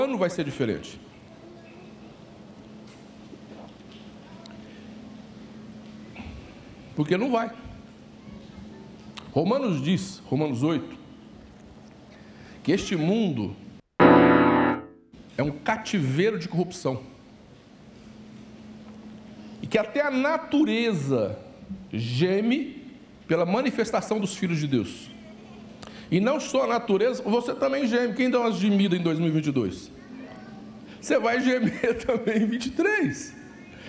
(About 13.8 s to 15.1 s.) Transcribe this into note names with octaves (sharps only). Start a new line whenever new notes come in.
F2 B2 B3 C#4 D4 E4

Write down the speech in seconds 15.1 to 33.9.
é um cativeiro de corrupção. E que até a natureza geme pela manifestação dos filhos de Deus. E não só a natureza, você também geme. Quem dá umas gemidas em 2022? Você vai gemer também em 23.